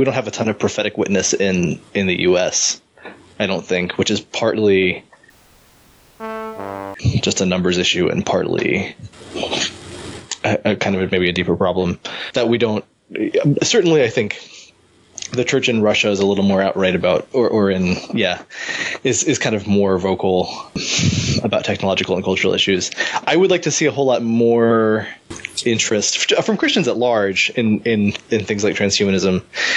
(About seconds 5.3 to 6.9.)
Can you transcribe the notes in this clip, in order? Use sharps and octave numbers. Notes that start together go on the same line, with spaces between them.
A3
G2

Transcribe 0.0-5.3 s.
don't have a ton of prophetic witness in in the U.S. I don't think, which is partly